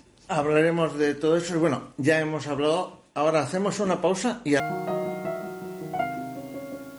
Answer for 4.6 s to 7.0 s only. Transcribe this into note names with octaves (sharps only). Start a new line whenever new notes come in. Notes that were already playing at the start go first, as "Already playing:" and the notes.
Already playing: D#3 F5
F#3
F#3 D#5
F#3
F#3 E5
F#3
F#3
D#3
F#5
C3 F5
C3
C#4
C#4
C#4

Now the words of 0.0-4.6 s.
Hablaremos de todo eso y bueno, ya hemos hablado, ahora hacemos una pausa y a